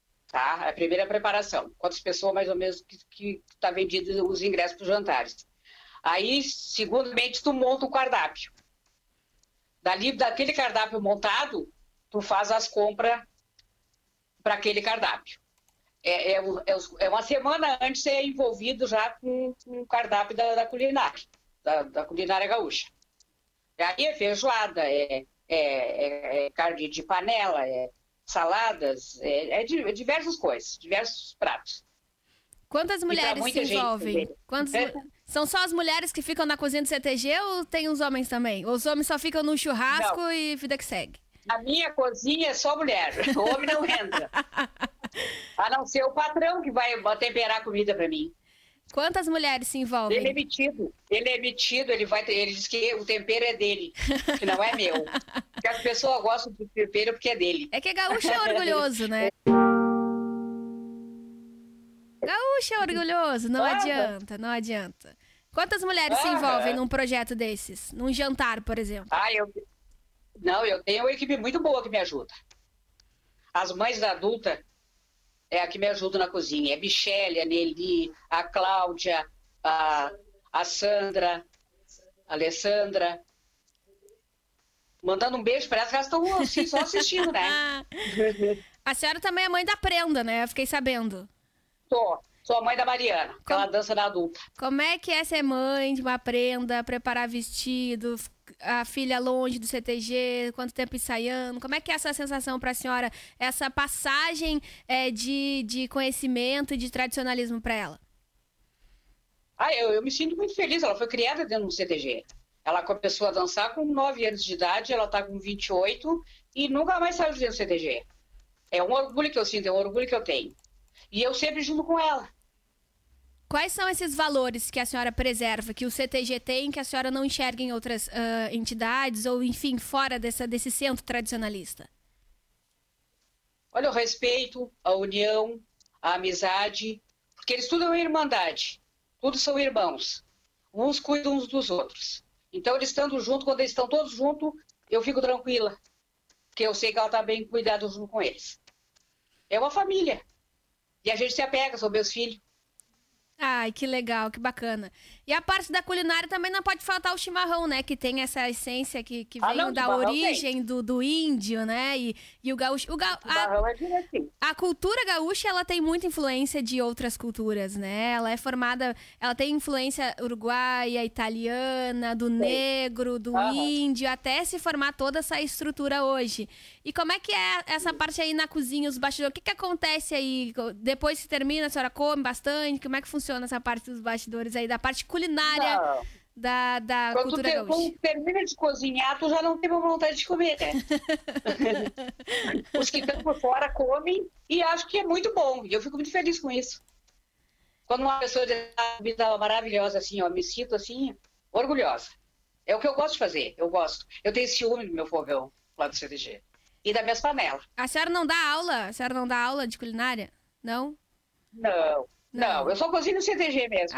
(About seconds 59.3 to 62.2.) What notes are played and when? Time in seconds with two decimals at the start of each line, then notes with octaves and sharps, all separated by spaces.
59.47 A#3 G4 A#4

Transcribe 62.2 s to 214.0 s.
Gaúcho é orgulhoso, não adianta, não adianta. Quantas mulheres se Aham. envolvem num projeto desses? Num jantar, por exemplo? Ah, eu. Não, eu tenho uma equipe muito boa que me ajuda. As mães da adulta é a que me ajuda na cozinha. É a Michele, a Nelly, a Cláudia, a, a Sandra, Alessandra. Mandando um beijo para elas, que elas estão assim, só assistindo, né? A senhora também é mãe da prenda, né? Eu fiquei sabendo. Sou, sou a mãe da Mariana, que ela dança na adulta. Como é que é ser mãe de uma prenda, preparar vestido, a filha longe do CTG, quanto tempo ensaiando? Como é que é essa sensação para a senhora, essa passagem é, de, de conhecimento e de tradicionalismo para ela? Ah, eu, eu me sinto muito feliz. Ela foi criada dentro do CTG. Ela começou a dançar com 9 anos de idade, ela está com 28 e nunca mais saiu de dentro do CTG. É um orgulho que eu sinto, é um orgulho que eu tenho. E eu sempre junto com ela. Quais são esses valores que a senhora preserva, que o CTG tem, que a senhora não enxerga em outras ah, entidades ou, enfim, fora dessa, desse centro tradicionalista? Olha, o respeito, a união, a amizade, porque eles tudo é uma irmandade. Todos são irmãos. Uns cuidam uns dos outros. Então, eles estando juntos, quando eles estão todos juntos, eu fico tranquila. Porque eu sei que ela está bem cuidada junto com eles. É uma família. E a gente se apega, são meus filhos. Ai, que legal, que bacana. E a parte da culinária também não pode faltar o chimarrão, né? Que tem essa essência que, que Ah, não, da origem do, do índio, né? E, e o gaúcho. O ga, a, é a cultura gaúcha, ela tem muita influência de outras culturas, né? Ela é formada, ela tem influência uruguaia, italiana, do negro, do Aham. índio, até se formar toda essa estrutura hoje. E como é que é essa parte aí na cozinha, os bastidores? O que, que acontece aí? Depois que termina, a senhora come bastante? Como é que funciona essa parte dos bastidores aí, da parte culinária Não. da, da Quando, tu cultura te- gaúcha? quando termina de cozinhar, tu já não tem vontade de comer, né? Os que estão por fora comem e acho que é muito bom. E eu fico muito feliz com isso. Quando uma pessoa diz uma comida maravilhosa assim, ó, me sinto assim, orgulhosa. É o que eu gosto de fazer, eu gosto. Eu tenho ciúme do meu fogão lá do CDG. E das minhas panelas. A senhora não dá aula? A senhora não dá aula de culinária? Não? Não, Não. não, eu só cozinho no CDG mesmo.